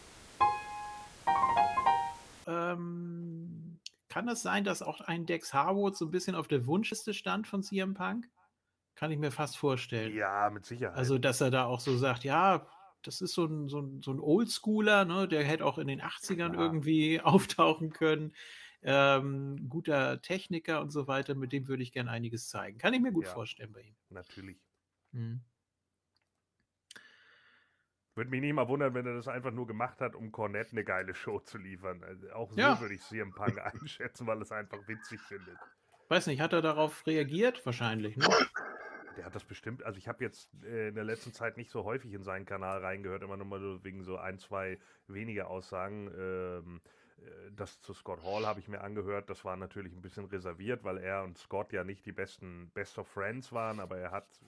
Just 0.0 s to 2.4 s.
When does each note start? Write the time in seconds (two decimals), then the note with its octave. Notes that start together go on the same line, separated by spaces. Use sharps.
0.41 G#5 C6
1.27 G5 A#5
1.35 C#6
1.42 C6
1.49 A#5
1.56 F5 G#5
1.77 C6
1.86 G5 A#5